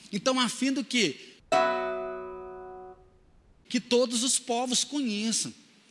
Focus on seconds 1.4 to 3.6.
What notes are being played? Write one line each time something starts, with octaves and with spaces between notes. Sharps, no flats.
F#3 B3 F#4 E5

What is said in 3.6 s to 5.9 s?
Que todos os povos conheçam.